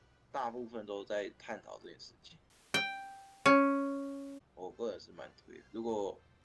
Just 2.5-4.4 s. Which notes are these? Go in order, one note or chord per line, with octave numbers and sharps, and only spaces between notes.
G5
C#4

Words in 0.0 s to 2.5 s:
大部分都在探讨这件事情。